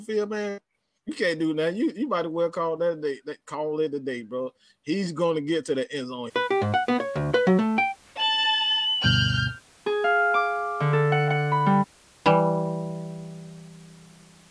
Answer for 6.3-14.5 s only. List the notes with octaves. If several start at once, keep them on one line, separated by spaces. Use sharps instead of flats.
B4
G4
G#2
F#5
B3
C#5
D2
B4
F#3
A3
G5
A5 A6 F#7
D2 G2 B2 F6 G6
G#4
F5
D6
D3
A4
F#5
F#5
B5
G3
E3 G3